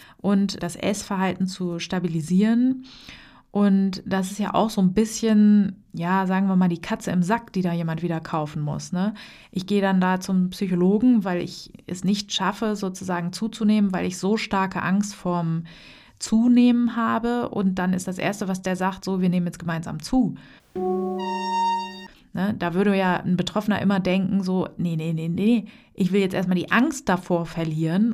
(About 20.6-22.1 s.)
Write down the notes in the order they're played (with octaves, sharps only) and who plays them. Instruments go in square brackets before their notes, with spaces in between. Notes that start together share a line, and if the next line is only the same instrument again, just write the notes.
[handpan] G3 F#4
[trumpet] A#5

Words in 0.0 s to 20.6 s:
und das Essverhalten zu stabilisieren. Und das ist ja auch so ein bisschen, ja, sagen wir mal, die Katze im Sack, die da jemand wieder kaufen muss. Ne? Ich gehe dann da zum Psychologen, weil ich es nicht schaffe, sozusagen zuzunehmen, weil ich so starke Angst vorm Zunehmen habe. Und dann ist das Erste, was der sagt, so, wir nehmen jetzt gemeinsam zu.